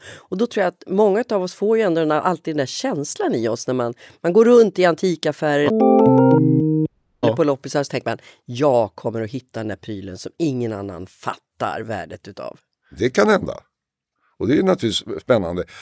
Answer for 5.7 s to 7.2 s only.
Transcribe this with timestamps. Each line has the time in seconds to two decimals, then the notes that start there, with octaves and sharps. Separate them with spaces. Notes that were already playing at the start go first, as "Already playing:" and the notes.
Already playing: A3
5.80 C4 G4
5.99 A4
6.06 C3
6.18 A#4
6.31 D#3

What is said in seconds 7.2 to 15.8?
eller på loppisar så tänker man, jag kommer att hitta den där prylen som ingen annan fattar värdet utav. Det kan hända. Och det är naturligtvis spännande.